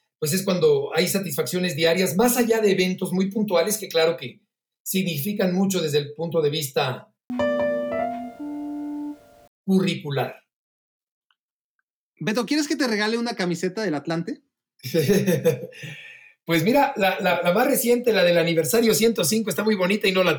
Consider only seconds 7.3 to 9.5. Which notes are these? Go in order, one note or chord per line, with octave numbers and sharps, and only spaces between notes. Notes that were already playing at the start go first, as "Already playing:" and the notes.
Already playing: B3
D5
D5
E5
F5
D4